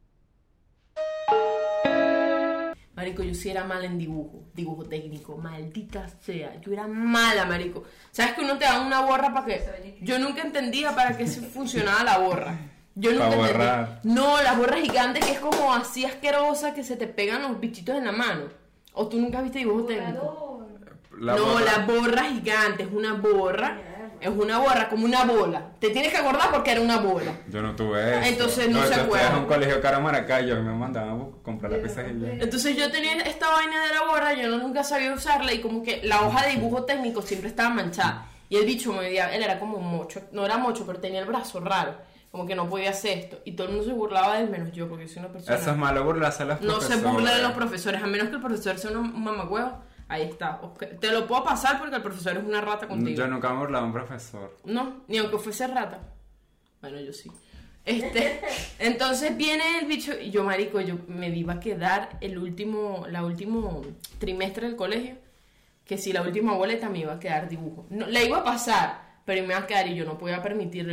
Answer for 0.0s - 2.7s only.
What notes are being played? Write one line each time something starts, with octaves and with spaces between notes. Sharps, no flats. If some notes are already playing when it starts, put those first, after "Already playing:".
D#5
A4 G#5
C#4 E4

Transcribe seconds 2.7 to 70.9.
marico, yo sí era mala en dibujo, dibujo técnico, maldita sea, yo era mala, marico. ¿Sabes que uno te da una borra para que yo nunca entendía para qué funcionaba la borra? Yo nunca. No, la borra gigante que es como así asquerosa que se te pegan los bichitos en la mano. ¿O tú nunca viste dibujo técnico? La no, borra- la borra gigante es una borra, es una borra como una bola. Te tienes que acordar porque era una bola. Yo no tuve eso. Entonces no se yo estudié acuerda. en un colegio caro Maracayo y me mandaban a comprar lápices y ya. Entonces yo tenía esta vaina de la borra, yo no, nunca sabía usarla y como que la hoja de dibujo técnico siempre estaba manchada. Y el bicho me veía, él era como mocho, no era mocho, pero tenía el brazo raro, como que no podía hacer esto. Y todo el mundo se burlaba de él, menos yo, porque soy una persona... Eso es malo burlarse a los no se profesores. burla de los profesores, a menos que el profesor sea un un mamacuevo. Ahí está. Te lo puedo pasar porque el profesor es una rata contigo. Yo nunca me he burlado de un profesor. No, ni aunque fuese rata. Bueno, yo sí. Este, entonces viene el bicho y yo, marico, yo me iba a quedar el último, la último trimestre del colegio, que si la última boleta me iba a quedar dibujo. No, la iba a pasar, pero me iba a quedar y yo no podía permitirlo.